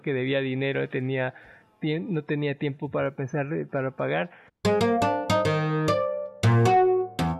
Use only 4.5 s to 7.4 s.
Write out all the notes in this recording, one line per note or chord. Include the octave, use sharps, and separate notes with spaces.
G#3
A#3
D4
D#4
D#3
D5
A#2
F#4
E2